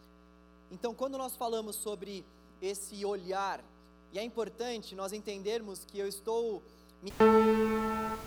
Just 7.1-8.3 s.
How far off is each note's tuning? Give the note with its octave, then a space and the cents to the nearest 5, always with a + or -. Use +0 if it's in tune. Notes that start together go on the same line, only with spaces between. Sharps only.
A3 -20 A4 +10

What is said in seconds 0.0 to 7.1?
Então, quando nós falamos sobre esse olhar, e é importante nós entendermos que eu estou me